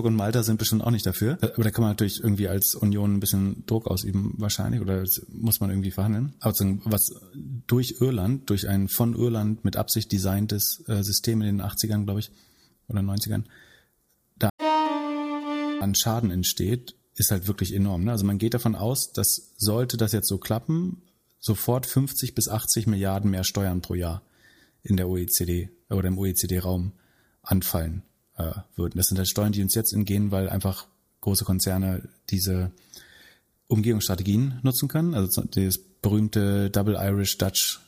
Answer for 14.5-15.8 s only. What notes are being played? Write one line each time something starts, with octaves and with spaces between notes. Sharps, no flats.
D#4
D4
D4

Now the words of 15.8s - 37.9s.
ein Schaden entsteht, ist halt wirklich enorm. Ne? Also man geht davon aus, dass sollte das jetzt so klappen, sofort 50 bis 80 Milliarden mehr Steuern pro Jahr in der OECD oder im OECD-Raum anfallen äh, würden. Das sind halt Steuern, die uns jetzt entgehen, weil einfach große Konzerne diese Umgehungsstrategien nutzen können. Also das berühmte Double Irish Dutch